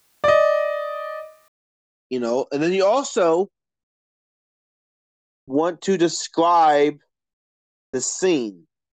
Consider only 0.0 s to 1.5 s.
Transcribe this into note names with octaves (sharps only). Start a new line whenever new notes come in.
D5 D#5